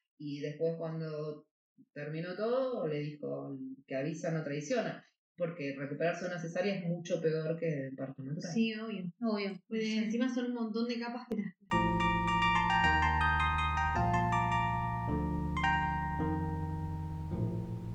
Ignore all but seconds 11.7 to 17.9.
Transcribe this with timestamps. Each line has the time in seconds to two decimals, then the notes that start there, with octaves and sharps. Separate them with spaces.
11.71 A1 A2 F3 A#5 D6
12.00 A#5 D6
12.27 A#5 D6
12.42 A#5 D6
12.55 A5 C6
12.70 G5 A#5
12.84 D#2 D#3 G5 A#5
13.02 A5 C6
13.21 D#6 G6
13.40 C6 D#6
13.58 C6 D#6
13.77 G5 A#5
13.95 C2 A#2 F3 F5 A5
14.14 A5 C6
14.32 A#5 D6
14.52 A#5 D6
15.08 D2 D3 F3
15.57 C6
15.64 G5 A#5
16.19 F2 D#3
17.31 A#1 A2 F3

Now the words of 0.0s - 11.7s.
Y después cuando terminó todo, le dijo que avisa no traiciona. Porque recuperarse una cesárea es mucho peor que el parto natural. Sí, obvio. Obvio. Pues encima son un montón de capas que las,